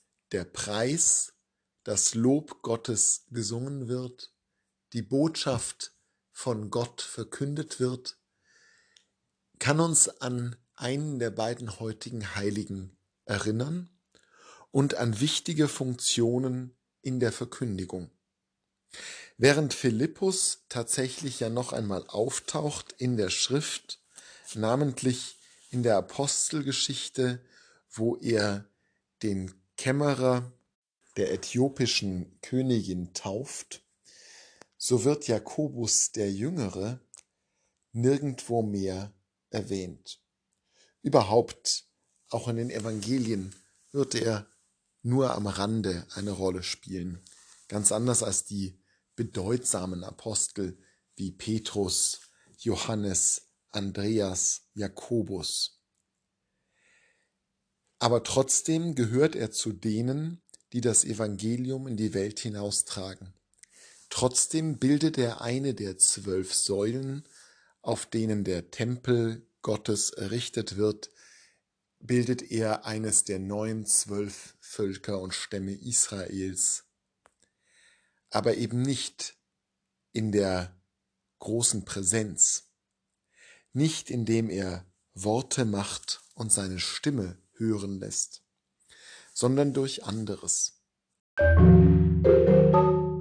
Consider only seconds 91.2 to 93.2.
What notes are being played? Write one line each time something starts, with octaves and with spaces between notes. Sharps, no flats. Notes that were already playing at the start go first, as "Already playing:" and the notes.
E2 D5 G6
A2 D#3 F3 D4 F#4
C#4
F4 G4 G#4 A#4 C5
D#3 F#3 A#4 C5
F#4 C#5 A5 D#6